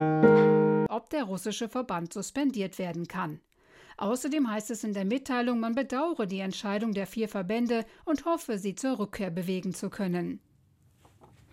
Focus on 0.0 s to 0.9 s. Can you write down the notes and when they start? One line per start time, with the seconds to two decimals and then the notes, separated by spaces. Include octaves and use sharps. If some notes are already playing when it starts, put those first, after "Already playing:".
Already playing: D#3
0.23 G#3 A#4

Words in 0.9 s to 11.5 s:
ob der russische Verband suspendiert werden kann. Außerdem heißt es in der Mitteilung, man bedauere die Entscheidung der vier Verbände und hoffe, sie zur Rückkehr bewegen zu können.